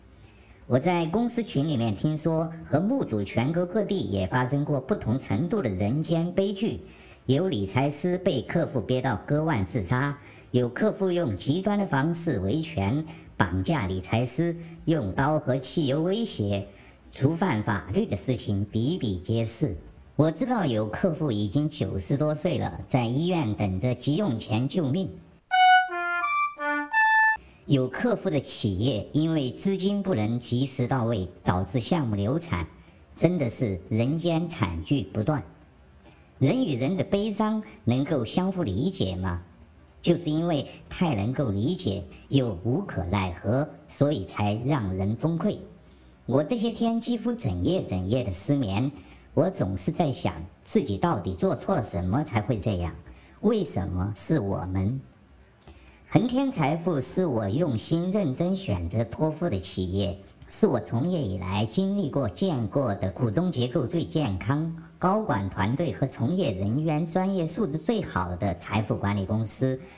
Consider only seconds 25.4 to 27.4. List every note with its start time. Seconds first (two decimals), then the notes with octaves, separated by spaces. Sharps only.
25.52 F#5
25.89 F4
26.22 D6
26.58 D4
26.94 A5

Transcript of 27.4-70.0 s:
有客户的企业因为资金不能及时到位，导致项目流产，真的是人间惨剧不断。人与人的悲伤能够相互理解吗？就是因为太能够理解，又无可奈何，所以才让人崩溃。我这些天几乎整夜整夜的失眠，我总是在想自己到底做错了什么才会这样？为什么是我们？恒天财富是我用心认真选择托付的企业，是我从业以来经历过、见过的股东结构最健康、高管团队和从业人员专业素质最好的财富管理公司。